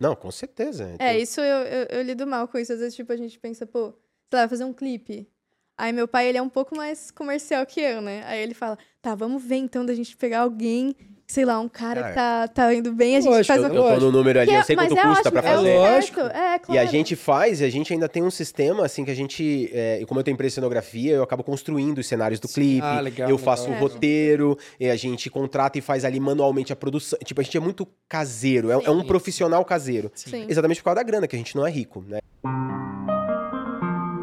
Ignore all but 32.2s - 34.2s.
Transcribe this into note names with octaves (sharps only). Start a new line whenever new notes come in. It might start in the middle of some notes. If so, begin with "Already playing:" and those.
C3
G2
D#5
A#3
C4
A#3
F3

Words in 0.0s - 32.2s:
Não, com certeza. É, isso eu, eu, eu lido mal com isso. Às vezes, tipo, a gente pensa, pô, sei lá, vai fazer um clipe. Aí meu pai, ele é um pouco mais comercial que eu, né? Aí ele fala, tá, vamos ver então da gente pegar alguém, sei lá, um cara que tá, tá indo bem, a gente lógico, faz uma eu- Eu tô Lógico. no número ali, Que é- eu sei quanto é custa ótimo, pra é fazer. Lógico. certo, É, E a claro. gente faz, e a gente ainda tem um sistema, assim, que a gente. É, e como eu tenho empresa de cenografia, eu acabo construindo os cenários do clipe. Ah, legal, eu legal. faço o É. roteiro, e a gente contrata e faz ali manualmente a produção. Tipo, a gente é muito caseiro, é, é um Sim. profissional caseiro. Sim. Exatamente por causa da grana, que a gente não é rico, né?